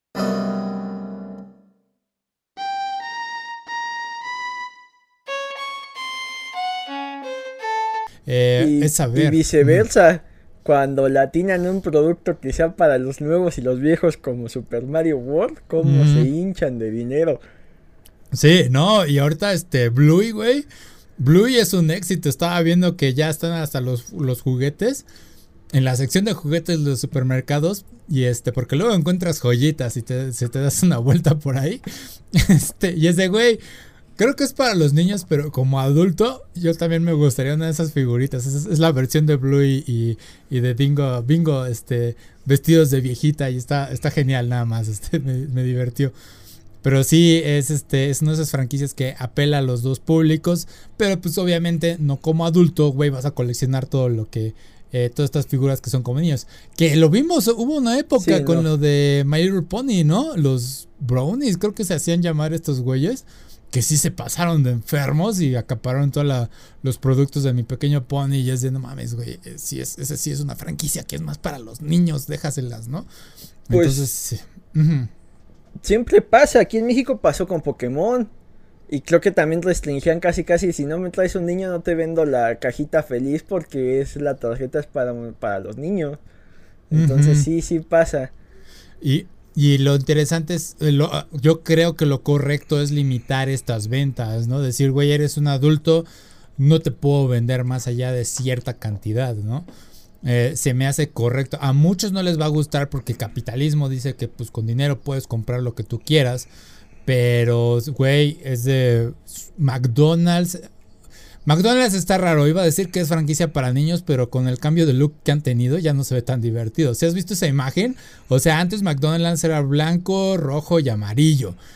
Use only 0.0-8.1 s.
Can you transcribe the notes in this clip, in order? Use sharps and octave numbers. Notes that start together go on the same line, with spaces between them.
C2 F#2 G3 A3 B3 D#4
G5
A#5
A#5
B5
C#5
C#6
C6
F#5
C#4
C5
A4